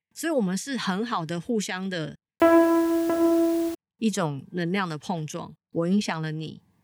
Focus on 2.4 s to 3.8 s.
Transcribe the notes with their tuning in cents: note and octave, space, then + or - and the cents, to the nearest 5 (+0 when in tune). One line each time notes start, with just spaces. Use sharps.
E4 +15
E4 +20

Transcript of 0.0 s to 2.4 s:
所以，我们是很好的互相的。